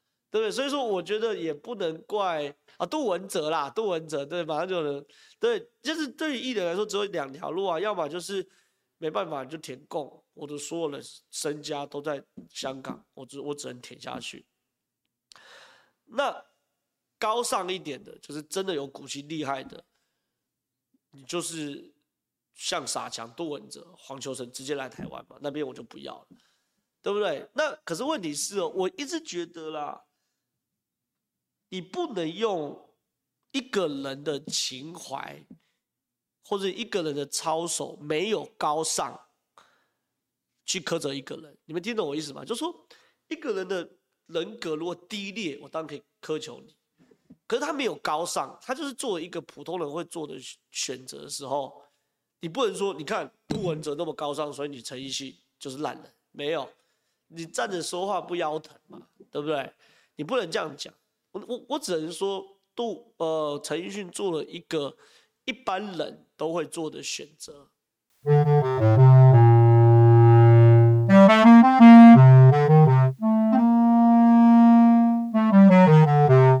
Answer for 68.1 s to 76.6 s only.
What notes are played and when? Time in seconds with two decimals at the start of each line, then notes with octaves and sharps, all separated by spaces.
68.26 D3
68.44 D3
68.61 C3
68.79 A2
68.97 C3
69.32 A#2
71.09 G3
71.27 A3
71.45 A#3
71.63 C4
71.80 A#3
72.16 C3
72.51 D3
72.68 D#3
72.86 C3
73.22 A3
73.52 C4
73.57 A#3
75.34 A3
75.52 G3
75.70 F#3
75.87 D#3
76.05 D3
76.28 C3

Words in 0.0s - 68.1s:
对不对？所以说，我觉得也不能怪啊，杜文泽啦，杜文泽，对，马上就能，对，就是对于艺人来说，只有两条路啊，要么就是没办法就舔共，我的所有的身家都在香港，我只我只能舔下去。那高尚一点的，就是真的有骨气厉害的，你就是像傻强、杜文泽、黄秋生直接来台湾嘛，那边我就不要了，对不对？那可是问题是哦，我一直觉得啦。你不能用一个人的情怀，或者一个人的操守没有高尚，去苛责一个人。你们听懂我意思吗？就是说，一个人的人格如果低劣，我当然可以苛求你。可是他没有高尚，他就是做了一个普通人会做的选择的时候，你不能说，你看杜汶泽那么高尚，所以你陈奕迅就是烂人。没有，你站着说话不腰疼嘛，对不对？你不能这样讲。我我我只能说，杜呃陈奕迅做了一个一般人都会做的选择，